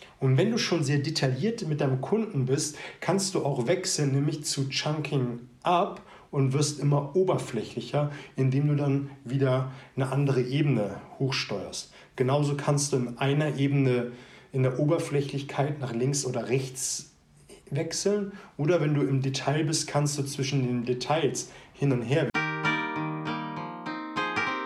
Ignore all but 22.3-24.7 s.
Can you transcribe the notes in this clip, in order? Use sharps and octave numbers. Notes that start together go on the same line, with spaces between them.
D#3 G4 A#4
G3 A#3 D#4 A#4 D5
D#3
G3 A#3 D#4
F3
C4 D#4
F3 G#4 C5
G4 A#4
C4 D#4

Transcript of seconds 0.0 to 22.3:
Und wenn du schon sehr detailliert mit deinem Kunden bist, kannst du auch wechseln, nämlich zu Chunking Up und wirst immer oberflächlicher, indem du dann wieder eine andere Ebene hochsteuerst. Genauso kannst du in einer Ebene in der Oberflächlichkeit nach links oder rechts wechseln oder wenn du im Detail bist, kannst du zwischen den Details hin und her